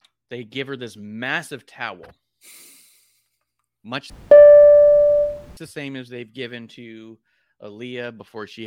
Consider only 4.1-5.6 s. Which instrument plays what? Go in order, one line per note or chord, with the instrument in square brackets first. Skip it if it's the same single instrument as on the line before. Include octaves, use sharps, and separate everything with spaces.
[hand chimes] D5